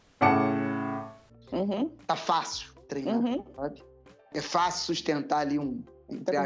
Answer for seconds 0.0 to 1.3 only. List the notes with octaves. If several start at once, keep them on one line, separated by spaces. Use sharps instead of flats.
A2 C#3 F#5 A5 D6 C#7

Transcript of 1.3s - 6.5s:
Uhum. Tá fácil treinar, uhum. sabe? É fácil sustentar ali um. Tá